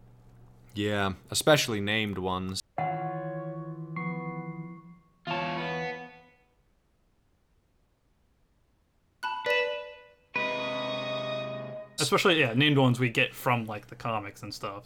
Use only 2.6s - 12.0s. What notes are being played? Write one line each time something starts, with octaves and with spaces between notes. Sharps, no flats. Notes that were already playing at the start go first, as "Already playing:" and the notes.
D#3 E3 F4 C#5 F#5
F3 B3 C#6 C7
E2 F4 C#5 A5
B3
A5 B5 F#6
B4 D5 E7
C3 G#3 B4 D#5 C#6 D#6